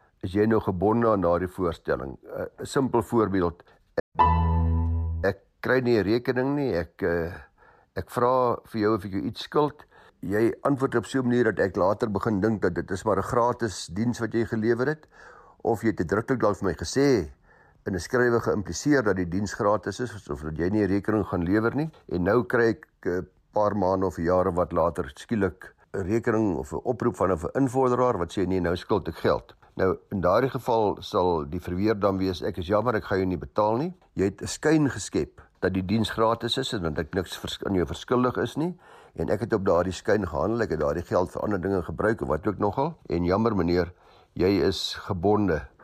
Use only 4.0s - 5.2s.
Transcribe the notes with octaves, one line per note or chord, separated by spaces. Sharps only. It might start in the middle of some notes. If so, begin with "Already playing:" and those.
E2 A5 B5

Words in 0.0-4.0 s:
is jy nou gebonde aan daardie voorstelling. 'n Simpel voorbeeld,